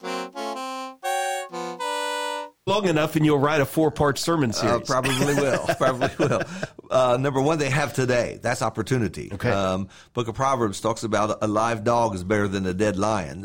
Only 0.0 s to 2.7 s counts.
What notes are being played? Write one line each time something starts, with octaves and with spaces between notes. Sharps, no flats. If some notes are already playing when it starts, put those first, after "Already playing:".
F#3 A#3 C4
A3 C#4 F4
C4
F#4 C#5 G5
F3 B3
D4 B4 A#5